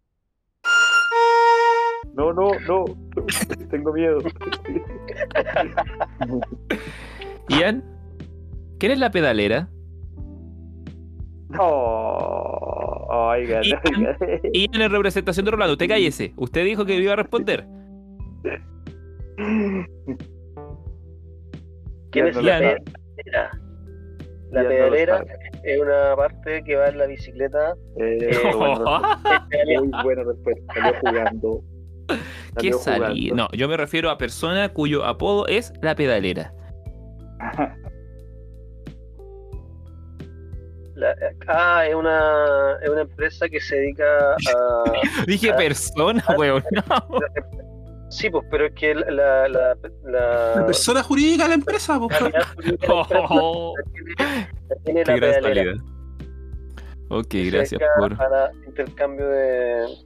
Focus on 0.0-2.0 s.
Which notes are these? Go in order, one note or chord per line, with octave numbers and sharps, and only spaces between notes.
F6
A#4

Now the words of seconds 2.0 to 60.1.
No, no, no. Tengo miedo. Ian, ¿quién es la pedalera? No. Oigan, Ian. oigan. Ian en representación de Rolando. Usted cállese. Usted dijo que iba a responder. ¿Quién es la pedalera? La pedalera es una parte que va en la bicicleta. Eh, bueno, muy buena respuesta. Salió jugando. ¿Qué salí? jugando. No, yo me refiero a persona cuyo apodo es la pedalera. La- ah, es una, es una empresa que se dedica a. Dije persona, weón. Sí, pues, pero es que la. la, la, La la- persona jurídica de la empresa, pues. la jurídica de la empresa Oh, la tiene- la tiene qué la gran pedalera. salida. Ok, se gracias por Para intercambio de,